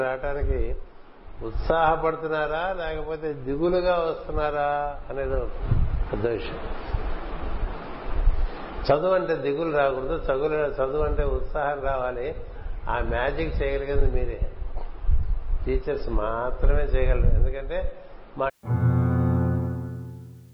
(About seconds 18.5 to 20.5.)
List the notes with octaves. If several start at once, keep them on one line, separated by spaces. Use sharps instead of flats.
F2 B2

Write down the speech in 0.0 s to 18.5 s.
రావటానికి ఉత్సాహపడుతున్నారా లేకపోతే దిగులుగా వస్తున్నారా అనేది పెద్ద విషయం. చదువు అంటే దిగులు రాకూడదు చదువు చదువు అంటే ఉత్సాహం రావాలి. ఆ మ్యాజిక్ చేయగలిగింది మీరే. టీచర్స్ మాత్రమే చేయగలరు. ఎందుకంటే మా